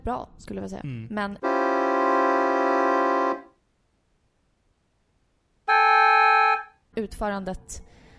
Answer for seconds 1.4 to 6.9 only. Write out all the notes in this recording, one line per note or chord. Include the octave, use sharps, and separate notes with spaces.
C#4 E4 F4 G4 C5
A4 G5 G#5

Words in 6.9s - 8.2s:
utförandet,